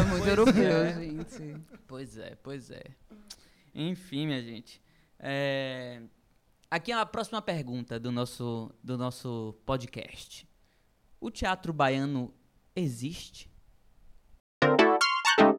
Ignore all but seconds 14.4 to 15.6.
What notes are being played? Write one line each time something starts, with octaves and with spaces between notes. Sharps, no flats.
D3 C4 D4 F4 A#4
A3 E4 F#4 A4 D5 F#5
C6 C#6 F6
A5 A#5 C#6 F#6 G6
C#3 G#3 A3 D#4 G4 A4